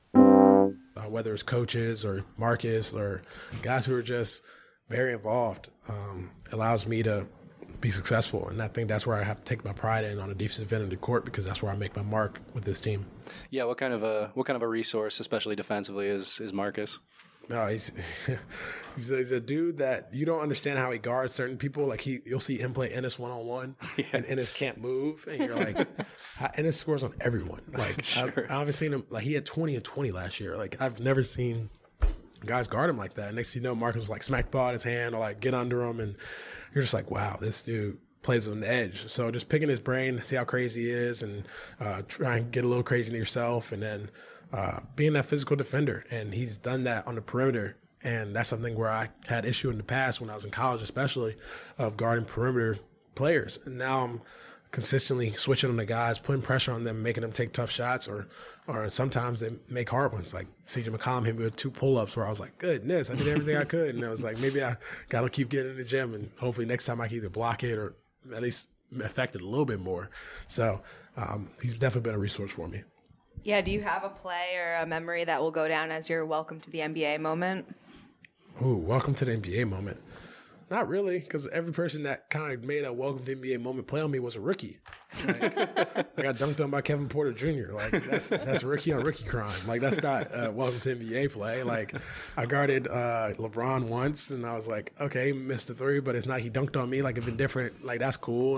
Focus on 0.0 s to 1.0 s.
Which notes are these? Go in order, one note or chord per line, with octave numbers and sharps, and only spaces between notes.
G2 C4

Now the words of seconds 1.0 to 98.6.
uh, whether it's coaches or Marcus or guys who are just very involved um, allows me to be successful. And I think that's where I have to take my pride in on a defensive end of the court because that's where I make my mark with this team. Yeah, what kind of a what kind of a resource, especially defensively, is is Marcus? No, he's he's, a, he's a dude that you don't understand how he guards certain people. Like he, you'll see him play Enes one on one, and Enes can't move, and you're like, Enes scores on everyone. Like Sure. I, I haven't seen him. Like he had twenty and twenty last year. Like I've never seen guys guard him like that. Next thing you know, Marcus was like smack ball his hand or like get under him, and you're just like, wow, this dude plays on the edge. So just picking his brain, see how crazy he is, and uh, try and get a little crazy to yourself, and then uh, being that physical defender. And he's done that on the perimeter. And that's something where I had issue in the past when I was in college, especially of guarding perimeter players. And now I'm consistently switching on the guys, putting pressure on them, making them take tough shots, or or sometimes they make hard ones. Like CJ McCollum hit me with two pull ups where I was like, goodness, I did everything I could. And I was like, maybe I got to keep getting in the gym and hopefully next time I can either block it or at least affect it a little bit more. So um, he's definitely been a resource for me. Yeah, do you have a play or a memory that will go down as your welcome to the NBA moment? Ooh, welcome to the NBA moment. Not really, because every person that kind of made a welcome to NBA moment play on me was a rookie. Like, I got dunked on by Kevin Porter Jr. Like that's that's rookie on rookie crime. Like that's not a welcome to NBA play. Like I guarded uh, LeBron once, and I was like, okay, missed a three, but it's not he dunked on me. Like if been different, like that's cool.